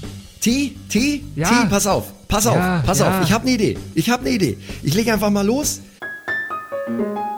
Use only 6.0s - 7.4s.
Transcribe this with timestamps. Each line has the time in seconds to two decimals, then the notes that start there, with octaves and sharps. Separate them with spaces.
6.02 G#6
6.28 A6
6.50 D#6
6.72 C#5
6.87 A#2
6.99 G#3
7.16 G#5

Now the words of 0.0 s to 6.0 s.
T, T, Ja. T, pass auf, pass auf, Ja, pass ja. auf. Ich habe eine Idee. Ich habe eine Idee. Ich lege einfach mal los